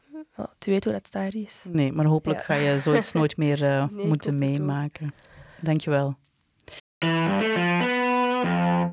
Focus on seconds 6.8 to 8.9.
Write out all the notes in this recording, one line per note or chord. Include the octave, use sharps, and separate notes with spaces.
E3
G2
A3
F3
B3
F2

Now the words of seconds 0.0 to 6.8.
te weten hoe dat daar is. Nee, maar hopelijk ga je zoiets nooit meer nee, moeten meemaken. Dankjewel.